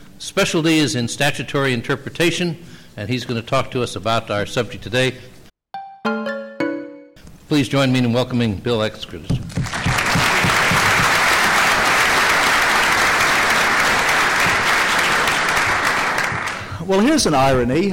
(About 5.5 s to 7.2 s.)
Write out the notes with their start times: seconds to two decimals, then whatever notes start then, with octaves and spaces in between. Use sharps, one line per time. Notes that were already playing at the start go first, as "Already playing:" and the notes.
5.74 G5
6.05 A3 A4 D5 G#5 C6 F6
6.26 C#5 F6 A6
6.60 D4 E4 B4 C#5 F#6 C#7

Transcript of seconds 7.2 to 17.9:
Please join me in welcoming Bill Eskridge. Well, here's an irony.